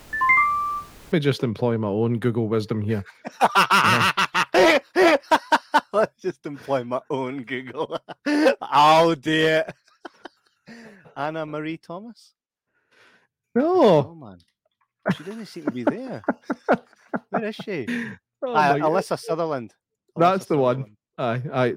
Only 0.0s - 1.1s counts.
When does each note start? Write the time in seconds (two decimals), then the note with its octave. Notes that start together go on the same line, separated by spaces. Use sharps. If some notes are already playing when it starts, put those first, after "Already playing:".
0.13 A6
0.21 C6
0.29 C7
0.37 D6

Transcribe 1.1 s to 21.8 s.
me just employ my own Google wisdom here. Let's just employ my own Google. oh dear. Anna Marie Thomas. No. Oh man, she doesn't seem to be there. Where is she? Oh God. Alyssa Sutherland. That's Alyssa the one. Sutherland. Aye, aye.